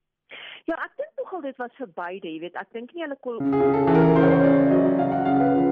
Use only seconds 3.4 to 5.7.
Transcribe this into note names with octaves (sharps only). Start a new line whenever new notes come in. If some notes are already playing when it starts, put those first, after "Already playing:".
Already playing: C#3
G#4
C#3
A4
E3
A#4
C#3 C5
C#5
C5
C#3 D5
F#3 D#5
C#3 F5
F#5
C#3 F5
B4
F3